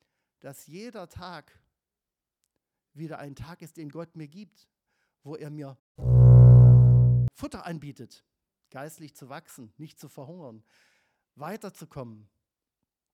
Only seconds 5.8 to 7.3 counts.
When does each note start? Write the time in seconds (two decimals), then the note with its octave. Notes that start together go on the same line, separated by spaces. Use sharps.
6.02 B1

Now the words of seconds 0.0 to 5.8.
dass jeder Tag wieder ein Tag ist, den Gott mir gibt, wo er mir